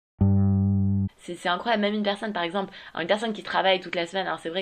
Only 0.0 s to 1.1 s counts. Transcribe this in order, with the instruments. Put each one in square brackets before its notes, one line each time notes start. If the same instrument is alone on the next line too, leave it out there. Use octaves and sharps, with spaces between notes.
[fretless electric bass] G2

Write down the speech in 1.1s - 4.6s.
c'est incroyable. Même une personne, par exemple, une personne qui travaille toute la semaine, alors c'est vrai